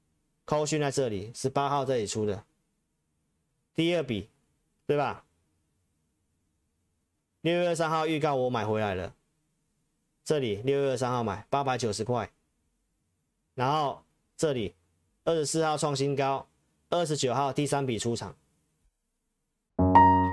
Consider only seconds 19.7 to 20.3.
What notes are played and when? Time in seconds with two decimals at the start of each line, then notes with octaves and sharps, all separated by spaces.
19.79 F#2
19.95 A#5